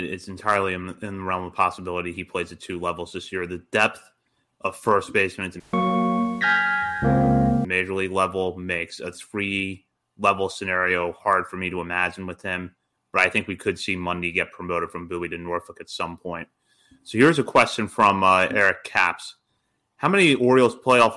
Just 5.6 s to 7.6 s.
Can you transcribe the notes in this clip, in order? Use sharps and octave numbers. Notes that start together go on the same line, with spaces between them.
F#3 A#3 C#6
G#5 F6 G6 G#6 A#6 B6
C#2 A#3 C4